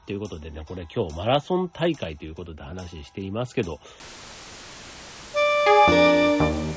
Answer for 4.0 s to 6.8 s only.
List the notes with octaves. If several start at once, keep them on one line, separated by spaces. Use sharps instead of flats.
D5
G#4
F2 D4 A#4
D#2